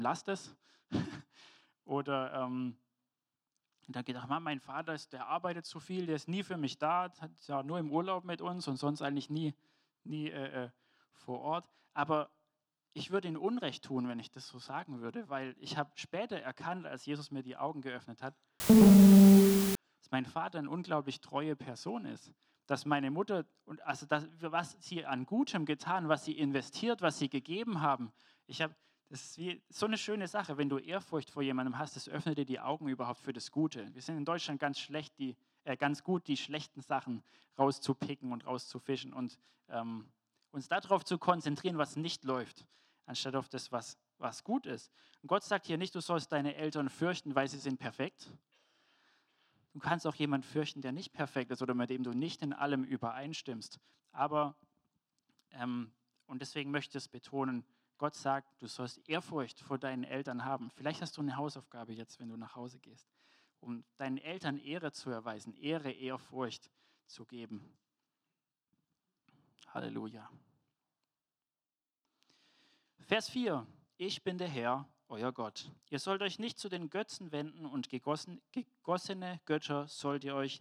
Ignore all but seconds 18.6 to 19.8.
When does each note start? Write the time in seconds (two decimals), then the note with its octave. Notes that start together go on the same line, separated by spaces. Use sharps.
18.69 A3
18.81 G3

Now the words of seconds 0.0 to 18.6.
lasst es. Oder ähm, dann gedacht, mein Vater, ist, der arbeitet zu viel, der ist nie für mich da, hat ja nur im Urlaub mit uns und sonst eigentlich nie, nie äh, äh vor Ort. Aber ich würde ihn Unrecht tun, wenn ich das so sagen würde, weil ich habe später erkannt, als Jesus mir die Augen geöffnet hat,